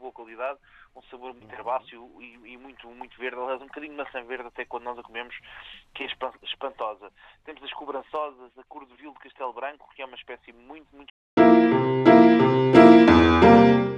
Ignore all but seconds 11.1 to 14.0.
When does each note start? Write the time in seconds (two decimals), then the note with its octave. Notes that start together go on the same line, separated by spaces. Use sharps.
11.37 F3 A#3 E4
11.71 C3
12.05 F3 A#3 E4
12.39 C3
12.73 F3 A#3 E4
13.08 E2
13.41 C3 G3 A#3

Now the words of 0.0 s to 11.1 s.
boa qualidade, um sabor muito herbáceo e, e muito, muito verde, aliás, um bocadinho de maçã verde até quando nós a comemos, que é espan- espantosa. Temos as cobrançosas, a cor-de-vil de Castelo Branco, que é uma espécie muito, muito